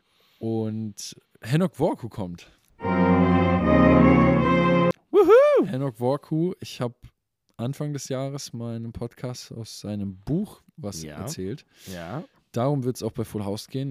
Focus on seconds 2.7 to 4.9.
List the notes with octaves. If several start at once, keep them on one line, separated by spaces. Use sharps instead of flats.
F#2 F3 C4 A#4
C5
D#2 C#3 F3 C4 D#5
C#5
C#3 F3 C4 C5